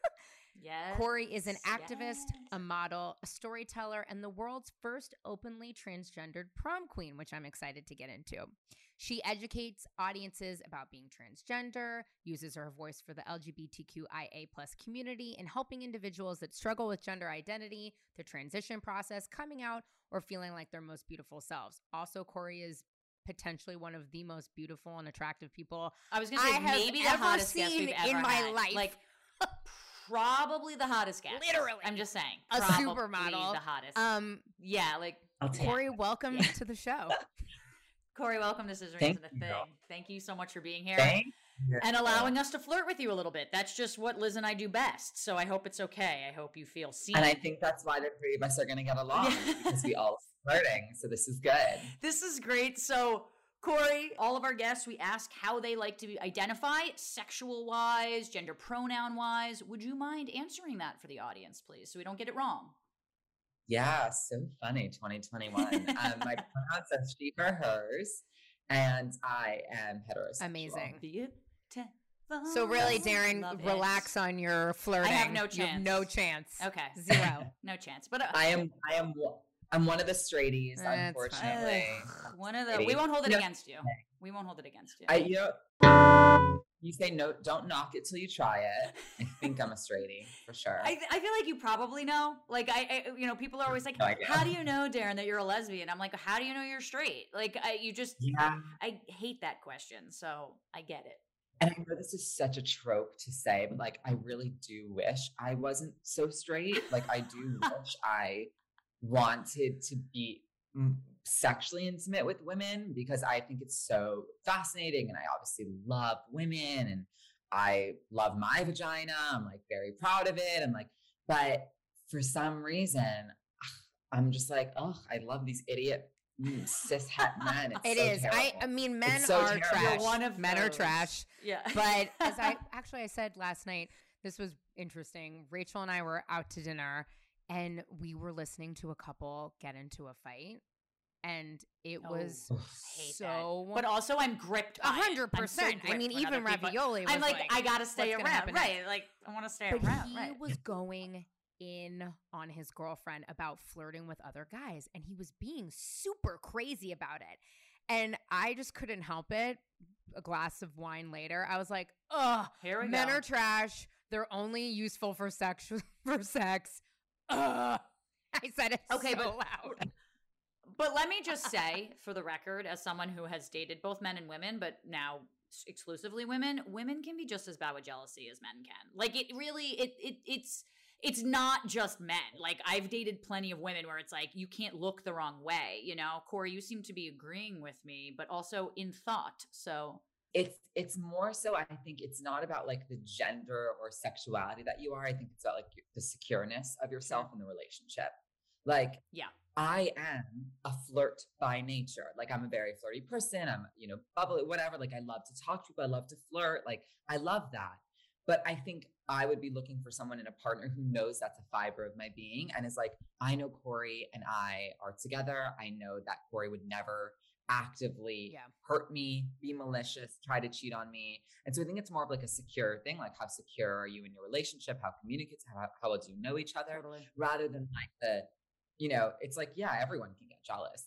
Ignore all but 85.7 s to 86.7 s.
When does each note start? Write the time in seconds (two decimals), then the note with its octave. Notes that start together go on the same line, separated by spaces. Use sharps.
85.83 F2 C#3 D4 B4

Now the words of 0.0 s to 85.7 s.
yes, Corey is an activist, yes. a model, a storyteller, and the world's first openly transgendered prom queen, which I'm excited to get into. She educates audiences about being transgender, uses her voice for the LGBTQIA plus community, and helping individuals that struggle with gender identity, the transition process, coming out, or feeling like their most beautiful selves. Also, Corey is potentially one of the most beautiful and attractive people I was gonna say I have maybe the ever hottest guest we've ever in my had. life. Like probably the hottest guest. Literally. I'm just saying. A Probably supermodel. The hottest. um yeah, like I'll take Corey, welcome Yeah. to the show. Corey, welcome to Scissor Thank Isn't a you, Thing. girl. Thank you so much for being here. Thank and allowing us to flirt with you a little bit. That's just what Liz and I do best. So I hope it's okay. I hope you feel seen. And I think that's why the three of us are going to get along because we all flirting. So this is good. This is great. So, Corey, all of our guests, we ask how they like to be identify, sexual wise, gender pronoun wise. Would you mind answering that for the audience, please, so we don't get it wrong? Yeah, so funny. 2021. um, my pronouns are she, her, hers, and I am heterosexual. Amazing. Beautiful. So really, Love Darren, it. relax on your flirting. I have no You have no chance. Okay. Zero. No chance. But uh, I am. I am. I'm one of the straighties. That's unfortunately, one of the. We won't hold it No. against you. We won't hold it against you. I. You know.